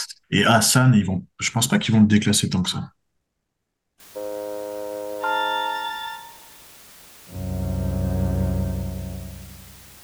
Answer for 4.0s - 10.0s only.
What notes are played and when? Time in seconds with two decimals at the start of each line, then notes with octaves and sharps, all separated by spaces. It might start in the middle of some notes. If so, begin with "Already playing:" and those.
4.16 G#2
5.23 A5 A#5 C6 F6 A6
7.31 C2 F#2